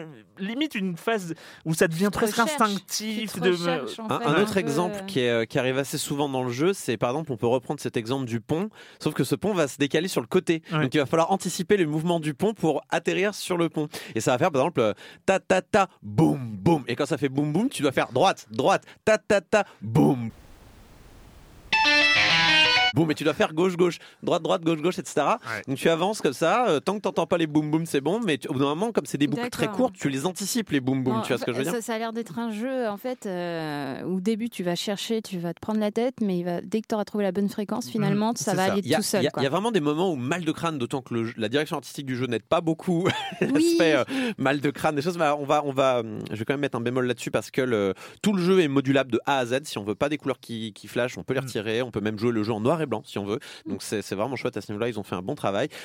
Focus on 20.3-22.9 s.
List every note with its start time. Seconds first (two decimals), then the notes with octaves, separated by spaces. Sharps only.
21.73 A5
21.85 D4
22.01 E5
22.15 G#2
22.30 E3
22.48 D#4
22.65 B4
22.77 F#5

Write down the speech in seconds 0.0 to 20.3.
limite une phase où ça devient presque instinctif. De... Un, fait, un un autre peu, exemple euh, qui, est, euh, qui arrive assez souvent dans le jeu, c'est par exemple, on peut reprendre cet exemple du pont, sauf que ce pont va se décaler sur le côté. Ouais. Donc il va falloir anticiper le mouvement du pont pour atterrir sur le pont. Et ça va faire par exemple euh, ta ta ta boum boum. Et quand ça fait boum boum, tu dois faire droite droite ta ta ta boum